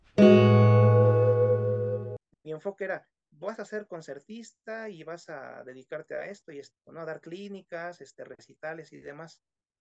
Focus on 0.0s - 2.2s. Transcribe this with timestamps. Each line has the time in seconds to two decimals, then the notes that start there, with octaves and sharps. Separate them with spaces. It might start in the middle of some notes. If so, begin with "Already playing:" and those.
0.18 A2 G#3 F#4 B4